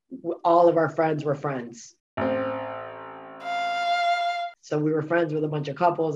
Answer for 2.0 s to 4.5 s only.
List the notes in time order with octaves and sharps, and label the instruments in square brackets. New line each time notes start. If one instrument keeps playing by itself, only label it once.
[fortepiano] A1 C4
[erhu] F5